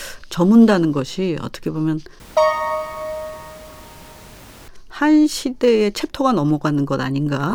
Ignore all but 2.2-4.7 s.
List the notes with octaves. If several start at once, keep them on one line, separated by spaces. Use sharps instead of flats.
D#5 A#5 C#6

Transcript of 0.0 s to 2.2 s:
저문다는 것이 어떻게 보면